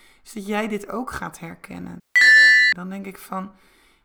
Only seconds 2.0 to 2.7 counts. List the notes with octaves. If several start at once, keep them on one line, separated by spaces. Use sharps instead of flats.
B6
A6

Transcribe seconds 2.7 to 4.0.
Dan denk ik van,